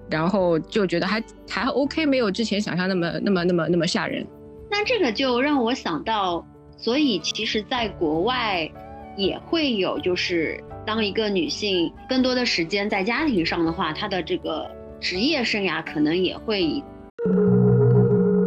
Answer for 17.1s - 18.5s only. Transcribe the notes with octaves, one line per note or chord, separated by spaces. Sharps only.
A#4
F#3 A4
G#4 A#4
B2
B2
F#3
F#3